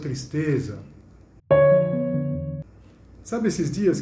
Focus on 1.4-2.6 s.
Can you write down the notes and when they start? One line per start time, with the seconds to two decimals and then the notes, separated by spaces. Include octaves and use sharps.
1.51 D3 C#5
1.71 F3
1.93 B3
2.14 D3
2.34 E2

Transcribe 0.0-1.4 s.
tristeza,